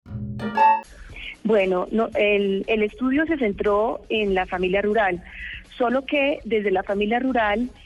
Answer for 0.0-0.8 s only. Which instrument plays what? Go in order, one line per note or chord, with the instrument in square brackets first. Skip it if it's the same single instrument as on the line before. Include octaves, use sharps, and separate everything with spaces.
[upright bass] E1 A1
[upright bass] A3 F4 [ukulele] A#4 D5
[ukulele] C#5 A5 A#5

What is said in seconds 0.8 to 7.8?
Bueno, no, el, el estudio se centró en la familia rural, solo que desde la familia rural